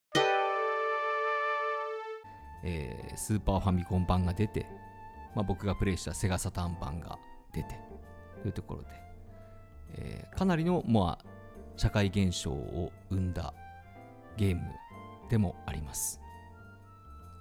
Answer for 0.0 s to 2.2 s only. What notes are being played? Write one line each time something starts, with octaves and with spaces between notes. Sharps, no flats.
G4 A4 B4 D5 D#5